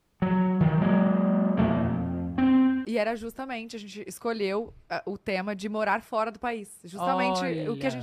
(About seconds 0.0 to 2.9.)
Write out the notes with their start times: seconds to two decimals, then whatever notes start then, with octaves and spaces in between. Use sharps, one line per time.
0.22 F#3
0.60 D#3 E3
0.81 F#3 G#3 A#3
1.57 F2 B2 A3 A#3
1.84 F2
2.38 C4